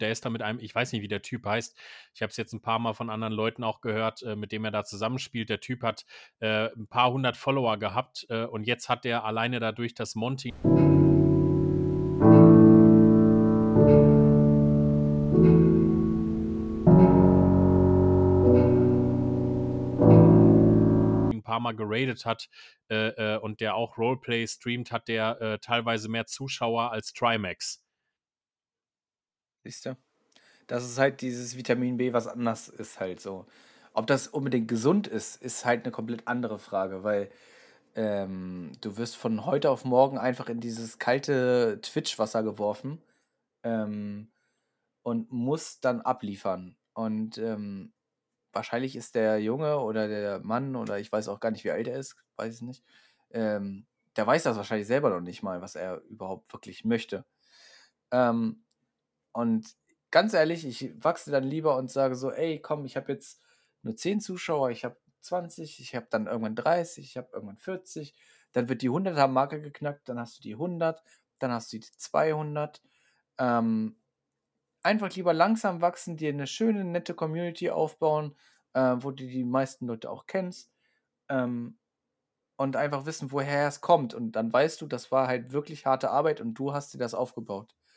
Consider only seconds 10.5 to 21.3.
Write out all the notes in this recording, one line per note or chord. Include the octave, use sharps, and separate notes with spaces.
F#2 D3 B3 E4
A2 E3 A3 D4
D2 D3 A3 D4 A4
E2 E3 A3 F#4 A4
F#1 F#2 F#3
B2 F#3 B3 D4 B4
A1 A2 F#3 D4 B4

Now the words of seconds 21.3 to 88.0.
'n paarmal geradet hat, und der auch Roleplay streamt, hat der, teilweise mehr Zuschauer als Trimax. Siehst du? Das ist halt dieses Vitamin B, was anders ist halt so. Ob das unbedingt gesund ist, ist halt 'ne komplett andere Frage, weil, ähm, du wirst von heute auf morgen einfach in dieses kalte Twitch-Wasser geworfen, ähm, und musst dann abliefern. Und, ähm, wahrscheinlich ist der Junge oder der Mann oder ich weiß auch gar nicht, wie alt er ist, weiß ich nicht, ähm, der weiß das wahrscheinlich selber noch nicht mal, was er überhaupt wirklich möchte. Ähm, und ganz ehrlich, ich wachse dann lieber und sage so: „Ey, komm, ich habe jetzt nur 10 Zuschauer, ich habe 20, ich habe dann irgendwann 30, ich habe irgendwann 40.“ Dann wird die Hunderter-Marke geknackt, dann hast du die 100, dann hast du die 200. Ähm, einfach lieber langsam wachsen, dir 'ne schöne, nette Community aufbauen, äh, wo du die meisten Leute auch kennst, ähm, und einfach wissen, woher es kommt. Und dann weißt du, das war halt wirklich harte Arbeit und du hast dir das aufgebaut.